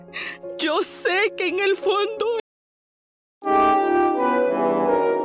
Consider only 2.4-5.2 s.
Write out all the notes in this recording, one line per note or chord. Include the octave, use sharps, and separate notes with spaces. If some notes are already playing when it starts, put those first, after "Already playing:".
G#3 A3 C#4 D#4 G4
D#4 F4 G4
B3 C#4 E4 B4
E2 G2 E3
C#4 D#4 F#4 A#4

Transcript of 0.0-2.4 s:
yo sé que en el fondo